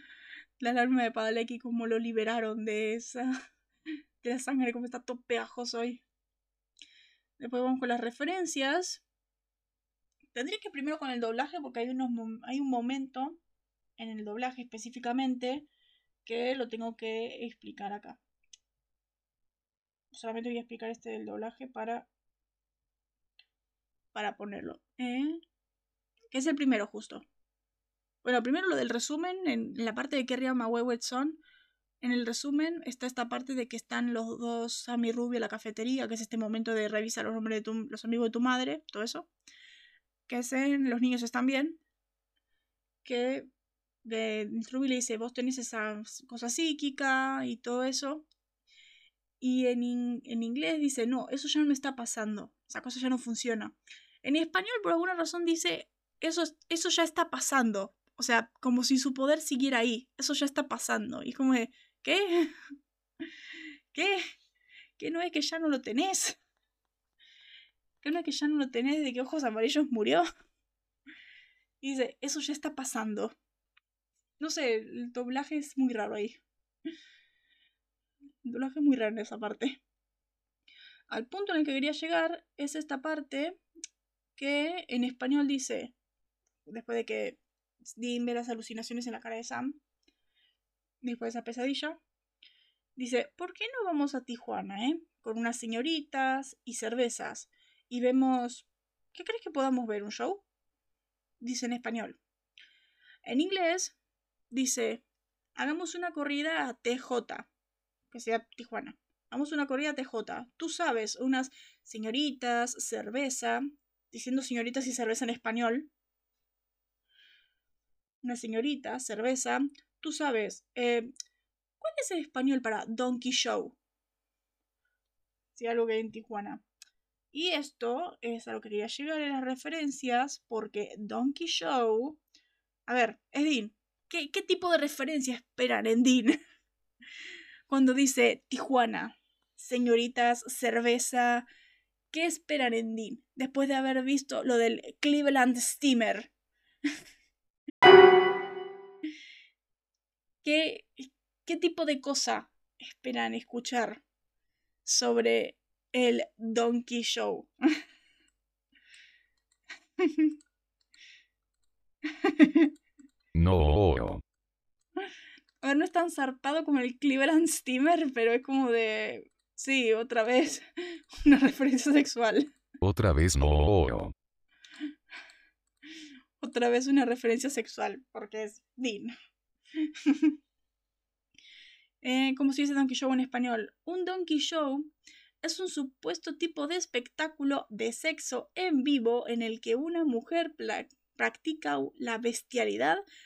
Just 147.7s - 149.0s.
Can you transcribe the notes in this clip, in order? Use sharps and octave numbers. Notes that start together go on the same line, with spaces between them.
F#4 G4 F#5 B5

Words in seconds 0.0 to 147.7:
La lágrima de Padalecki, como lo liberaron de esa. de la sangre, como está todo pegajoso hoy. Después vamos con las referencias. Tendría que primero con el doblaje, porque hay, unos, hay un momento en el doblaje específicamente que lo tengo que explicar acá. Solamente voy a explicar este del doblaje para, para ponerlo. ¿eh? Que es el primero justo. Bueno, primero lo del resumen, en la parte de Kerry Wet Son. En el resumen está esta parte de que están los dos Sammy Rubio en la cafetería, que es este momento de revisar los nombres de los amigos de tu madre, todo eso. Que es en Los niños están bien. Que de, Ruby le dice, vos tenés esa cosa psíquica y todo eso. Y en, en inglés dice, no, eso ya no me está pasando, esa cosa ya no funciona. En español, por alguna razón, dice, eso, eso ya está pasando. O sea, como si su poder siguiera ahí. Eso ya está pasando. Y como de, ¿qué? ¿Qué? ¿Qué no es que ya no lo tenés? ¿Qué no es que ya no lo tenés de que Ojos Amarillos murió? Y dice, eso ya está pasando. No sé, el doblaje es muy raro ahí. El doblaje es muy raro en esa parte. Al punto en el que quería llegar es esta parte que en español dice, después de que Dean ve las alucinaciones en la cara de Sam, después de esa pesadilla, dice, ¿por qué no vamos a Tijuana, eh? Con unas señoritas y cervezas. Y vemos... ¿Qué crees que podamos ver? ¿Un show? Dice en español. En inglés dice, hagamos una corrida a TJ, que sea Tijuana. Hagamos una corrida a TJ. Tú sabes, unas señoritas, cerveza, diciendo señoritas y cerveza en español. Una señorita, cerveza. Tú sabes, eh, ¿cuál es el español para Donkey Show? Si algo que hay en Tijuana. Y esto es a lo que quería llegar en las referencias, porque Donkey Show. A ver, Edin, ¿Qué, tipo de referencia esperan en Dean? Cuando dice Tijuana, señoritas, cerveza, ¿qué esperan en Dean? Después de haber visto lo del Cleveland Steamer.